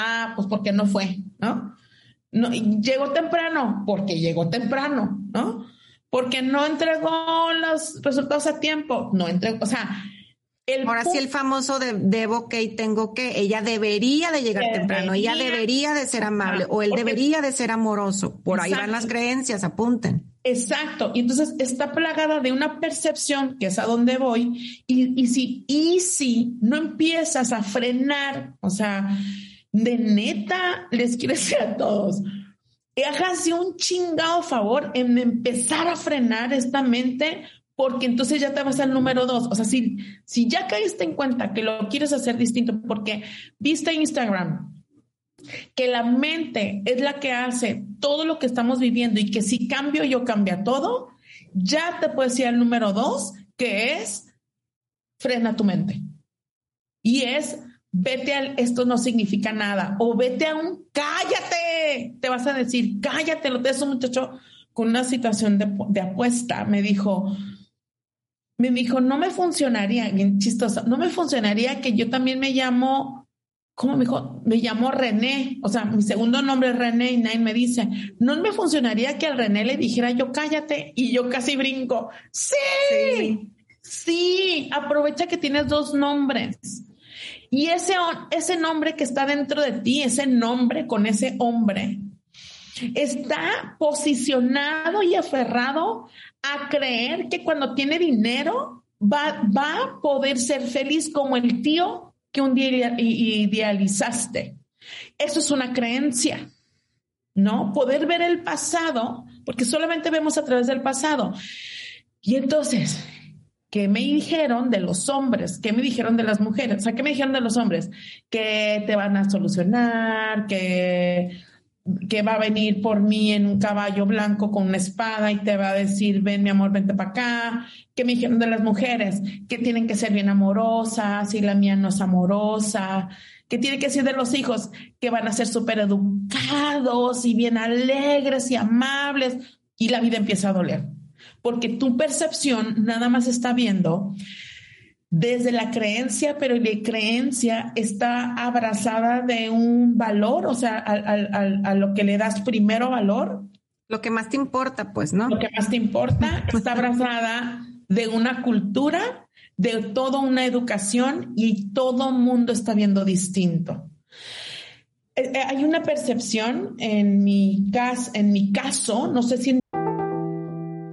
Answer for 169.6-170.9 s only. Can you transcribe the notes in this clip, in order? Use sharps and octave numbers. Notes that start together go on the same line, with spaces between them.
E3 G4
A4
G4
E3
E3